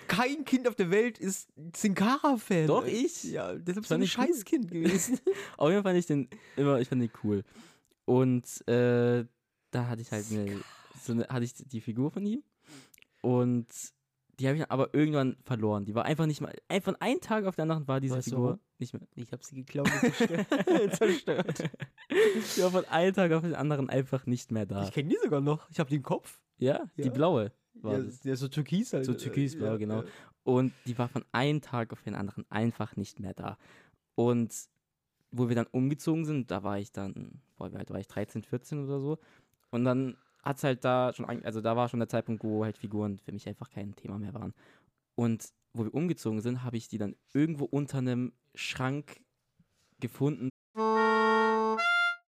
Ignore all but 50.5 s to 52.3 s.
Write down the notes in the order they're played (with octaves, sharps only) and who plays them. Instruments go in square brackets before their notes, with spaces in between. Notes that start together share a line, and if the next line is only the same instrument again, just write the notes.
[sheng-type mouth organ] A3
[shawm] A#4
F5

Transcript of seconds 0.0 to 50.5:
kein Kind auf der Welt ist Sinkara-Fan. Doch, ich. Ja, deshalb bist du ein ich cool. Scheißkind gewesen. Auf jeden Fall fand ich den immer, ich fand den cool. Und äh, da hatte ich halt eine, so eine, hatte ich die Figur von ihm und die habe ich dann aber irgendwann verloren. Die war einfach nicht mehr, einfach einen Tag auf den anderen war diese Weißt du Figur warum? nicht mehr. Ich hab sie geklaut und zerstört. zerstört. Die war von einem Tag auf den anderen einfach nicht mehr da. Ich kenne die sogar noch. Ich hab die im Kopf. Ja, Ja. die blaue war ja, das. ja, so türkis halt. So türkisblau, Ja, genau. ja. Und die war von einem Tag auf den anderen einfach nicht mehr da. Und wo wir dann umgezogen sind, da war ich dann, boah, wie alt war ich, 13, 14 oder so. Und dann hat es halt da schon, also da war schon der Zeitpunkt, wo halt Figuren für mich einfach kein Thema mehr waren. Und wo wir umgezogen sind, habe ich die dann irgendwo unter einem Schrank gefunden,